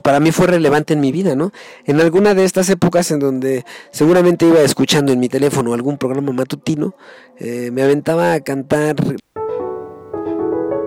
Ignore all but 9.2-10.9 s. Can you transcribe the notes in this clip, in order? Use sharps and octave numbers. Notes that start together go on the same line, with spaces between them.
A4
B4
F#4 A4
E4 G#4
E4 G#4
F#4 A4
G#4 B4
A4 C#5